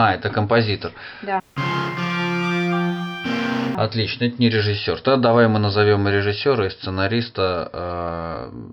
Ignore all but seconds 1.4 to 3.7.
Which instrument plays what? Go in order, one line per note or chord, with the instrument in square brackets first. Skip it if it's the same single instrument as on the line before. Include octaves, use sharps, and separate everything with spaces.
[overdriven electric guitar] C#3 F3 [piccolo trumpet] C6
[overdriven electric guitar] F3 [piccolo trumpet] D6
[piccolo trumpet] G5
[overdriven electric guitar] C3 A#3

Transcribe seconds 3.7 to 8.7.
Отлично, это не режиссер. Тогда давай мы назовем и режиссера, и сценариста, э,